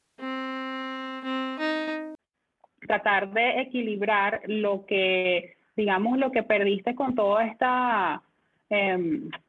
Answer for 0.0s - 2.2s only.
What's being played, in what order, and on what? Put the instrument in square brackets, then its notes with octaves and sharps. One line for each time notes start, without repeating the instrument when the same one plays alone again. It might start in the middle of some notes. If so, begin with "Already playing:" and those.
[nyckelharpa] C4
C4
D#4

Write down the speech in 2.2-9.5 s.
tratar de equilibrar lo que, digamos, lo que perdiste con toda esta em,